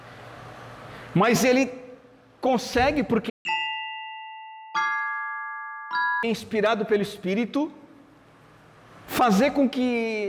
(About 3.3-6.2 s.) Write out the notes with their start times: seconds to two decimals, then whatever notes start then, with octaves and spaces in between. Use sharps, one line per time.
3.45 A5 B6 E7 F7
4.75 A5 D6 F6 G#6 C7
5.91 B5 F6 G#6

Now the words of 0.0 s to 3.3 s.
mas ele consegue, porque